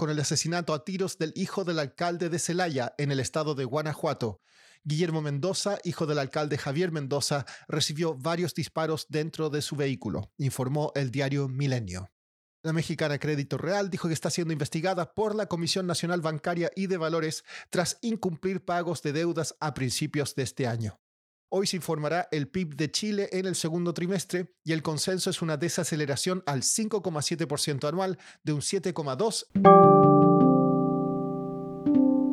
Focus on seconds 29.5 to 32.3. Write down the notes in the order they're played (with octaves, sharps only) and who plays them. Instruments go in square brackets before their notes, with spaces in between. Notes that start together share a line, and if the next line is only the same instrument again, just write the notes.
[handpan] G3
[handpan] F3 [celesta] G4 D5 G5 D6
[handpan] D3
D3
F3
C4
D4
C4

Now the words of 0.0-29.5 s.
con el asesinato a tiros del hijo del alcalde de Celaya, en el estado de Guanajuato. Guillermo Mendoza, hijo del alcalde Javier Mendoza, recibió varios disparos dentro de su vehículo, informó el diario Milenio. La mexicana Crédito Real dijo que está siendo investigada por la Comisión Nacional Bancaria y de Valores tras incumplir pagos de deudas a principios de este año. Hoy se informará el PIB de Chile en el segundo trimestre y el consenso es una desaceleración al 5,7% anual de un 7,2%